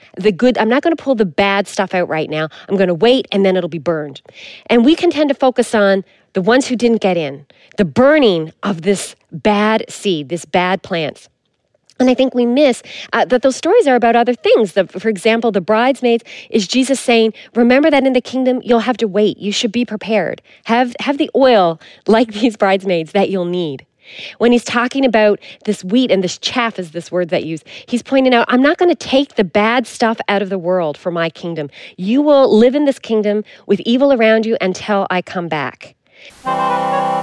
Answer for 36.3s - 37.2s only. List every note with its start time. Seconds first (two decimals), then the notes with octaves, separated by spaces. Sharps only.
36.45 E3 G3 C4 C5
36.59 C5
36.69 B4
36.92 C#5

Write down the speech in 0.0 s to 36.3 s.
The good, I'm not going to pull the bad stuff out right now. I'm going to wait and then it'll be burned. And we can tend to focus on the ones who didn't get in, the burning of this bad seed, this bad plants. And I think we miss uh, that those stories are about other things. The, for example, the bridesmaids is Jesus saying, Remember that in the kingdom, you'll have to wait. You should be prepared. Have, have the oil like these bridesmaids that you'll need. When he's talking about this wheat and this chaff is this word that use, he's pointing out, I'm not going to take the bad stuff out of the world for my kingdom. You will live in this kingdom with evil around you until I come back.